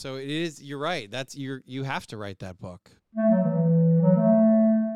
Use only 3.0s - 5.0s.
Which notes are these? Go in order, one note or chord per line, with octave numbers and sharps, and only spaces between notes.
A3
F#3
E3
F#3
A3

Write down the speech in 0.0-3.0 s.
So it is you're right. That's you you have to write that book.